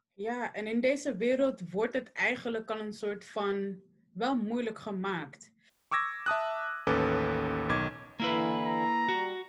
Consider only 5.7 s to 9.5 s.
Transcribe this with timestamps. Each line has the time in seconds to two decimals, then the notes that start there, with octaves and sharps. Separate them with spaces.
5.91 C#6 D6 E6 G#6 A#6
6.26 E5 A5 D#6 F#6
6.87 A1 D#2 C#4 A4 B4 D6
7.69 B1 D#3 D6 G#6
8.20 D3 E3 A#3 E4 B4
8.63 A#5
9.09 G3 F#4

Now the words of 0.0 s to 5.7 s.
Ja, en in deze wereld wordt het eigenlijk al een soort van wel moeilijk gemaakt.